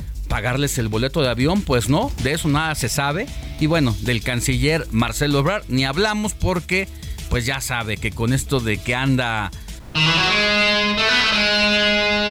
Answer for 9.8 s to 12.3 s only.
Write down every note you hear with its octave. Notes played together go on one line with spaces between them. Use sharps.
D#3
E3
F#3
G#3
A3
B3
A3
G#3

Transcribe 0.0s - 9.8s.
pagarles el boleto de avión, pues no, de eso nada se sabe. Y bueno, del canciller Marcelo Ebrard ni hablamos porque pues ya sabe que con esto de que anda